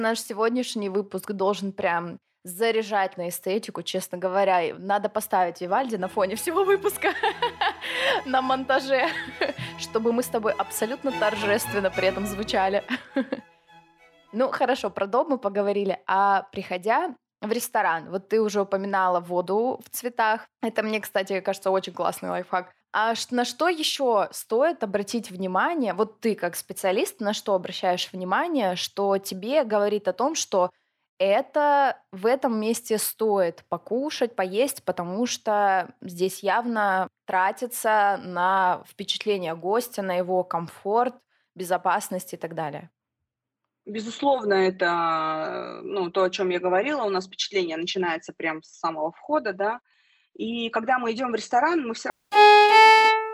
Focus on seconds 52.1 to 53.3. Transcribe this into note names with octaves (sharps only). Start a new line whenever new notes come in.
G#4
A4